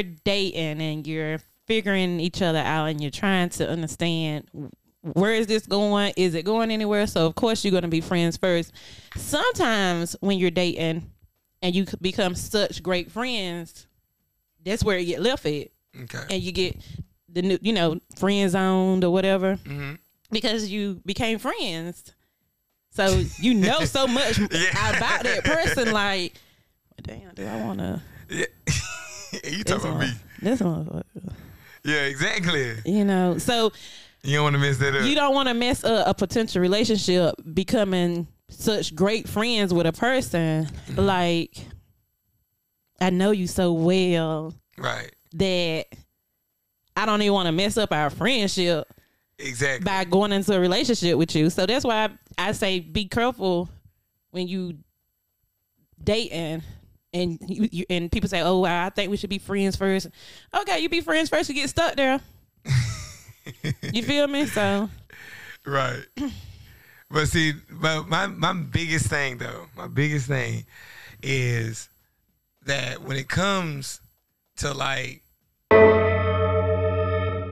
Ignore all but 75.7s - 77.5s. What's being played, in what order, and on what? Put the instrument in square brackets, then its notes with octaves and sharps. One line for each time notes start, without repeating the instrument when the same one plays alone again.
[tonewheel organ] F#2 A4 D#5 [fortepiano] A3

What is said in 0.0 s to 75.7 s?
dating and you're figuring each other out and you're trying to understand where is this going? Is it going anywhere? So of course you're going to be friends first. Sometimes when you're dating and you become such great friends, that's where you get left at, Okay. and you get the new, you know, friend zoned or whatever Mhm. because you became friends. So you know so much Yeah. about that person. Like, damn, do I want to? Yeah. you talking about me? this one, Yeah, exactly. you know. So You don't want to mess that up. you don't want to mess up a potential relationship becoming such great friends with a person. Mm-hmm. Like, I know you so well right. that I don't even want to mess up our friendship Exactly. by going into a relationship with you. So that's why I, I say be careful when you dating and you, you and people say, "Oh, I think we should be friends first. Okay, you be friends first. You get stuck there. you feel me? So Right. But see, but my my biggest thing though, my biggest thing is that when it comes to like